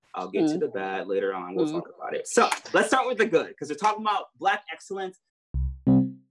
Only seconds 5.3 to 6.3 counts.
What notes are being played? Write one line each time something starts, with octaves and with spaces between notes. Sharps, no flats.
C2
C3 G3 C4